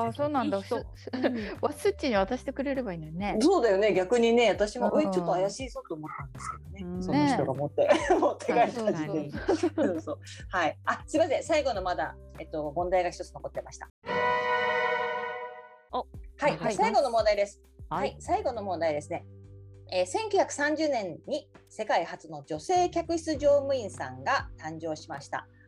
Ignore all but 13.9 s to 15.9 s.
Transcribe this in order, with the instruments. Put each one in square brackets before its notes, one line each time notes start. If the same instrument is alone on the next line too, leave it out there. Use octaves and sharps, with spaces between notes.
[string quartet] A#4 B4 D#5 F#5 B5 C6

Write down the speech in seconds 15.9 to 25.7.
お。はい、はい最後の問題です。ははいい、最後の問題ですね。えー、1930年に世界初の女性客室乗務員さんが誕生しました。